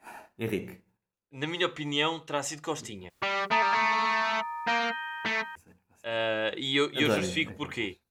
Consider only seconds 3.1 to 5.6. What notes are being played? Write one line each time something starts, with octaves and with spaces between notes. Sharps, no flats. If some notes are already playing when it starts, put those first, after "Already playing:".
G3
A3 A#5 D#6 A6 D7
G3
A3
A#3 G6 A#6 D#7 G7
A3